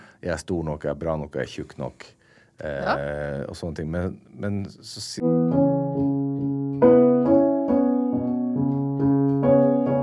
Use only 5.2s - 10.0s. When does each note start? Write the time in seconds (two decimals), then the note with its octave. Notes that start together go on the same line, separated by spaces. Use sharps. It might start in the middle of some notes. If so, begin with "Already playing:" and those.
Already playing: E3 B3 B4
5.51 C#3 C#4 C#5
5.95 C#3
6.39 C#3
6.81 B3 E4 B4
7.25 C#4 E4 C#5
7.68 B3 C#4 C#5
8.13 B2
8.56 C#3
9.00 C#3
9.43 B3 C#4 C#5
9.86 C#3 C#4 C#5